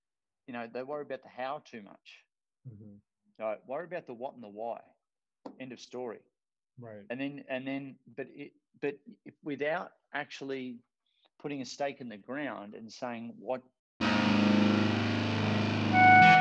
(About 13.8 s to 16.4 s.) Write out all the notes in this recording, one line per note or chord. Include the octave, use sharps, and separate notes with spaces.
D#2 G#2
F#5
E3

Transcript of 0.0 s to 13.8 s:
you know, they worry about the how too much. Mm-hmm. Right? Worry about the what and the why. End of story right and then and then but it but without actually putting a stake in the ground and saying what